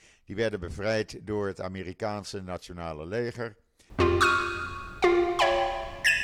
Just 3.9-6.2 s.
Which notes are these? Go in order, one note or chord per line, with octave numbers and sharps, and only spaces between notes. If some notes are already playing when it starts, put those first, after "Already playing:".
F2 F4 G4
C#6 D#6 F6 D#7
F4 F5
C#5 E5 G5 B5
G#6 A6 D#7 E7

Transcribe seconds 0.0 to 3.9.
Die werden bevrijd door het Amerikaanse nationale leger.